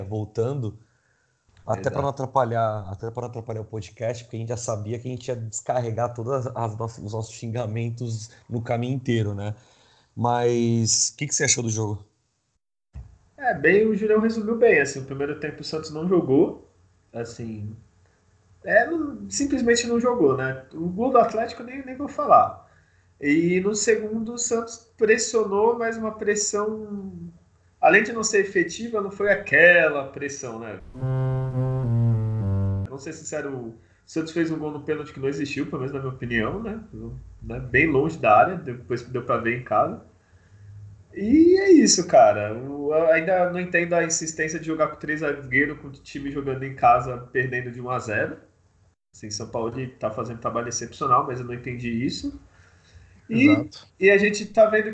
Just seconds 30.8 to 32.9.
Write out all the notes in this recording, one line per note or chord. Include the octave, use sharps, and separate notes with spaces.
C3
C3
A#2
A2
G2